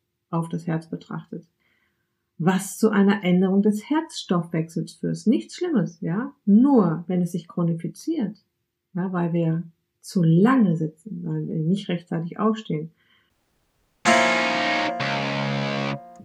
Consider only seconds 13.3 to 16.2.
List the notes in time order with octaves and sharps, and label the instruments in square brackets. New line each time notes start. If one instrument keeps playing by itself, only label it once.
[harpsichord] F3 A#3 E4 [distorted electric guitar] C#4 D#4
[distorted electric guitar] C#2